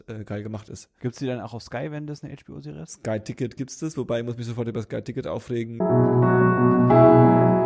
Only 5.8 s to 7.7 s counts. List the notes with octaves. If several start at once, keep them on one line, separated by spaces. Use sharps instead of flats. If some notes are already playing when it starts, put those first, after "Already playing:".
Already playing: F#3 E4 G#4
B2
B2
F#3 F#4
F#3
B2
B2
B2 E4 G#4
B2
F#3
F#3